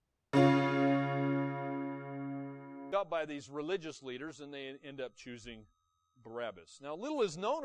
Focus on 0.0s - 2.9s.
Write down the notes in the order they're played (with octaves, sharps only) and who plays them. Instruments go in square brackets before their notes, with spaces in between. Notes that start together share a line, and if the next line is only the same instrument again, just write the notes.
[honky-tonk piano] C#3 C#4 F4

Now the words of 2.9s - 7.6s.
up by these religious leaders and they end up choosing Barabbas. Now, little is known